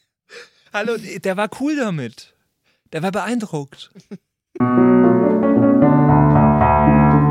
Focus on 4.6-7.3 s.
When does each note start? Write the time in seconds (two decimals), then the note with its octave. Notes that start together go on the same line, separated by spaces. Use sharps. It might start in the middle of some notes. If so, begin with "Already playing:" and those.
Already playing: B2
4.77 F#3
5.03 A3 F4
5.23 D4
5.30 A3
5.43 C#4
5.56 B2
5.62 C#4
5.82 D3 D4
6.09 D2
6.35 D2
6.61 D2
6.87 D3
7.13 D3